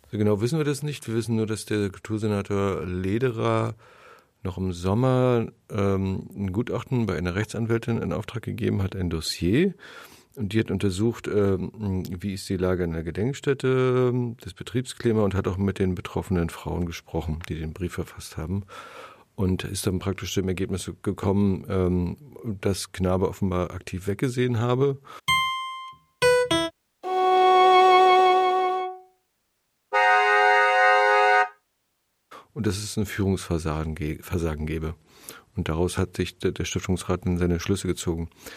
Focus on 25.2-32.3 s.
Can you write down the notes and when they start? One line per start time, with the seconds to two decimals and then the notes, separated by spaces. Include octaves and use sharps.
25.28 C6
26.22 B4
26.51 E4
27.10 F#4 C#6
29.94 G#4 C5 F#5 G#5 A#5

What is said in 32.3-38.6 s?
und dass es ein Führungsversagen Versagen gäbe. Und daraus hat sich der Stiftungsrat in seine Schlüsse gezogen.